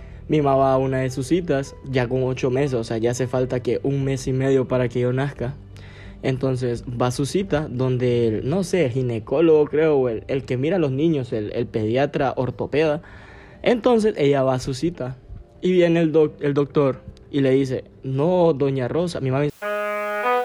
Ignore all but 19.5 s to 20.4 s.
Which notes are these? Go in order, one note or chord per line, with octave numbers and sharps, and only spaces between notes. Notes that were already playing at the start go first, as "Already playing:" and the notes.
G#3
B3